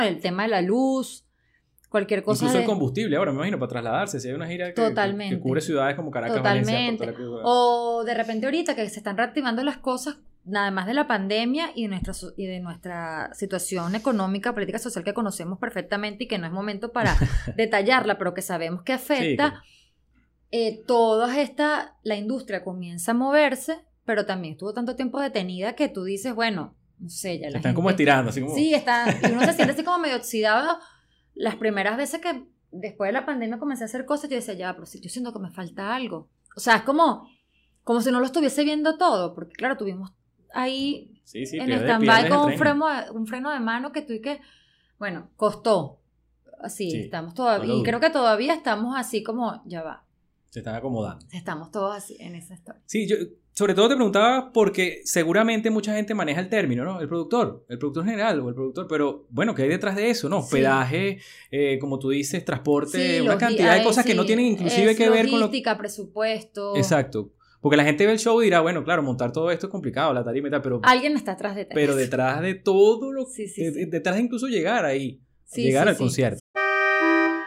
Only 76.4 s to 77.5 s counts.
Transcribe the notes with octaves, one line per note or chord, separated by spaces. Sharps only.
G4 D#5 G5
E4